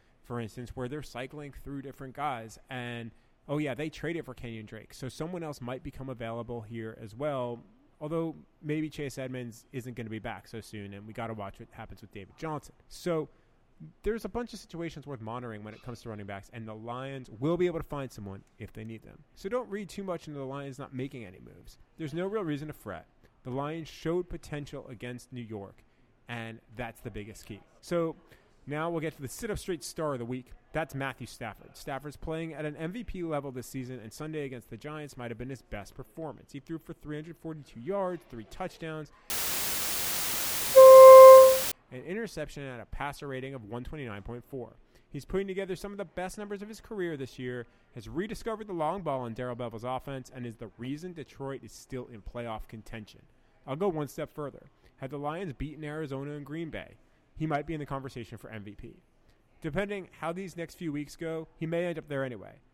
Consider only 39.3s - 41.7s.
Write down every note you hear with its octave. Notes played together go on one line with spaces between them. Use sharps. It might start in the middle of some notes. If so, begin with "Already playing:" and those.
C5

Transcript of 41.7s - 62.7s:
an interception, at a passer rating of 129.4. He's putting together some of the best numbers of his career this year, has rediscovered the long ball in Darrell Bevell's offense, and is the reason Detroit is still in playoff contention. I'll go one step further. Had the Lions beaten Arizona and Green Bay, he might be in the conversation for MVP. Depending how these next few weeks go, he may end up there anyway,